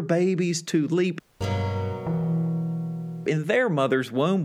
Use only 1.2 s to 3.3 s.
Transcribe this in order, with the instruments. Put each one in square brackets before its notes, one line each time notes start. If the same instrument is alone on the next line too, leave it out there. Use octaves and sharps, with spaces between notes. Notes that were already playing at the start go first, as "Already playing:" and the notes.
[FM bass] G2 [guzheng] B2 F#3 A#3
[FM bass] E3